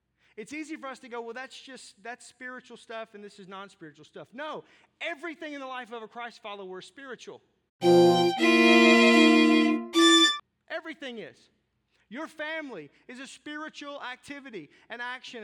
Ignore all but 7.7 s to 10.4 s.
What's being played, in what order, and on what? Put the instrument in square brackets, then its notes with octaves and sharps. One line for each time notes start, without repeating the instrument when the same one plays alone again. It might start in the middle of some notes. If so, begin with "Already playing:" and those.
[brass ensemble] B2 F3 [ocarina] F4 [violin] G5
[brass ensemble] A#3 [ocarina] E4 [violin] F4 E5
[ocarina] D#4
[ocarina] E4 [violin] D6 A6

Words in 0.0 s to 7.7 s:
It's easy for us to go, well, that's just, that's spiritual stuff and this is non spiritual stuff. No, everything in the life of a Christ follower is spiritual.